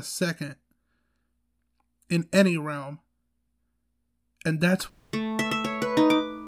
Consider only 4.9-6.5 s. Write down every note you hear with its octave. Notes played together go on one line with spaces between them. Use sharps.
A3
E5
E5
C#5
B4
D#4
D6